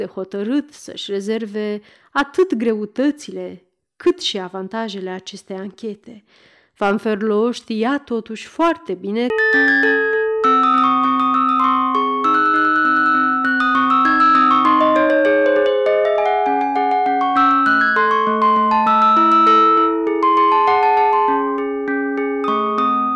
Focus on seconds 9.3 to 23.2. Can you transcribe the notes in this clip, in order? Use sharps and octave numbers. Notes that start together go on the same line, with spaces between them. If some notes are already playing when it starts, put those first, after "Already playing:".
Already playing: A4
A6
C#4 A6
G#6
A4 G#6
A4
C4 E6
D#6
C4 D#6
C#6
C4 C#6
D#6
C4 E6
D#6
C6
C4 C#6
G#4 C#6
D#4 E6
F#6
E6
D#4 F#6
E6
F#6
C4 E6
F#6
E6
C4
C4 F#6
D#6
C4 C#6
E6
D#4 G#6
E6
C4 D#6
C#6
D#4 C6
D#5
D#4 C#5
C#5
G#4 C#5
C5
G#4
C5
G#4 D#5
E5
G#4 G#5
F#5
C#4 G#5
G#5
G#4 F#5
F#5
C#4 F#5
C#6
C#4 E6
E6
A3 F#6
G#6
A4 C6
C#6
A3
C6
A3
A5
A3 E6
E6
E4 E6
E6
A4 E6
E4
G#4
C6
G#4 C6
A5
G#4 F#5
A5
G#4 A5
C6
C#4
G#4
C#4
G#4
D#6
A3 C#6
C4 D#6